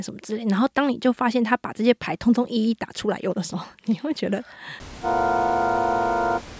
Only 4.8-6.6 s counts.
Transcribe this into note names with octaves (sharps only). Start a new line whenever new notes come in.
A2 B3 F4 A#4 F#5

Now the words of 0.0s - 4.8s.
什么之类。然后，当你就发现他把这些牌通通一一打出来，有的时候你会觉得。